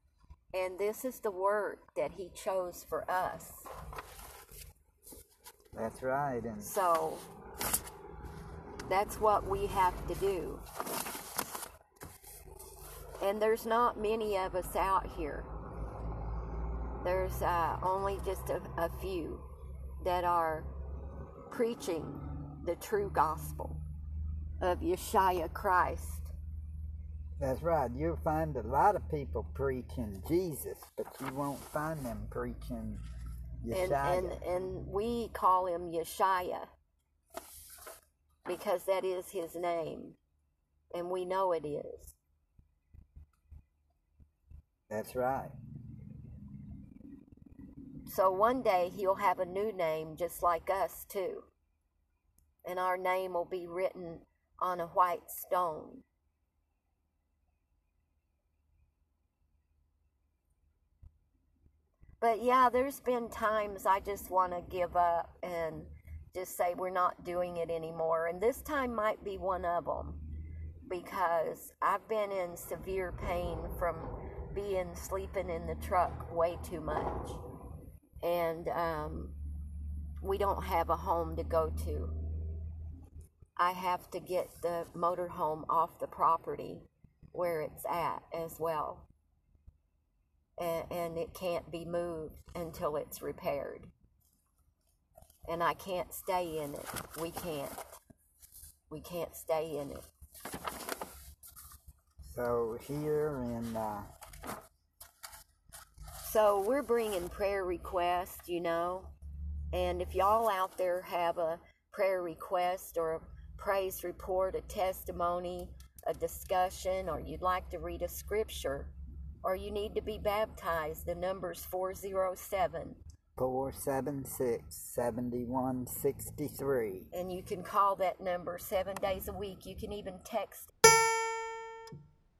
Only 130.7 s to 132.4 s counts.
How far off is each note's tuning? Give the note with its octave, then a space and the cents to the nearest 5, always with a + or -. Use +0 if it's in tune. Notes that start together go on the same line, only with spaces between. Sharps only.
A4 +45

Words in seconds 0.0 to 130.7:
And this is the work that he chose for us. That's right. And So that's what we have to do. And there's not many of us out here. There's uh, only just a, a few that are preaching the true gospel of Yeshua Christ. that's right. You'll find a lot of people preaching Jesus, but you won't find them preaching And, and, and we call him Yeshua because that is his name. And we know it is. that's right. So one day he'll have a new name just like us, too. And our name will be written on a white stone. But yeah, there's been times I just want to give up and just say we're not doing it anymore. And this time might be one of them because I've been in severe pain from being sleeping in the truck way too much and um, we don't have a home to go to. I have to get the motorhome off the property where it's at as well. And, and it can't be moved until it's repaired. And I can't stay in it. We can't. We can't stay in it. So here in uh, So we're bringing prayer requests, you know. And if y'all out there have a prayer request or a praise report, a testimony, a discussion, or you'd like to read a scripture, or you need to be baptized, the number's 407. 476 7163. And you can call that number seven days a week. You can even text